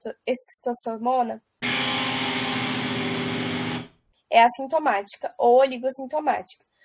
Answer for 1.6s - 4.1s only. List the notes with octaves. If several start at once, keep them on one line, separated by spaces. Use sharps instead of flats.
E2 C3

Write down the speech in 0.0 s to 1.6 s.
esquistossomona